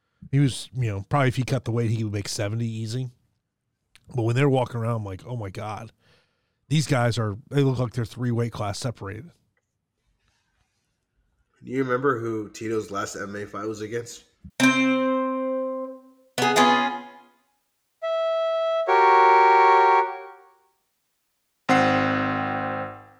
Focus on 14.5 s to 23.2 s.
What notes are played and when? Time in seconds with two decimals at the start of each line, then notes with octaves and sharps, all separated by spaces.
14.60 C4 C5
16.38 B3 G#4
16.56 B3 C#4 F4 G#4
18.03 E5
18.88 F#4 G4 A#4 C#5
21.69 G#1 C4 F#5 C7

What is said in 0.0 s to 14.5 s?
He was, you know, probably if he cut the weight, he would make 70 easy. But when they're walking around, I'm like, oh my God, these guys are, they look like they're three weight class separated. Do you remember who Tito's last MMA fight was against?